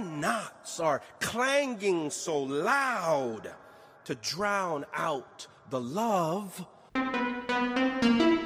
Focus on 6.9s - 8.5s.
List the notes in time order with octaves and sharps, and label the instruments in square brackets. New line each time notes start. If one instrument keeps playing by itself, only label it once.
[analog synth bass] C4
B3
B3
C4
A#3
E4